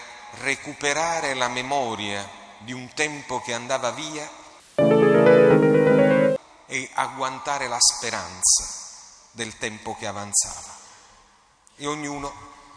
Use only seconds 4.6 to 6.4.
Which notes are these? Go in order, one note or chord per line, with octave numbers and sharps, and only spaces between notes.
C#3 E3 A3 D5
A4
G#4
C#3 E3 A3 A#4
B4
B4
D#3 G#3 C4 A#4
A#4
B4
D#3 G#3 C4 B4
C#5
C5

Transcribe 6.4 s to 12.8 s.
e agguantare la speranza del tempo che avanzava. E ognuno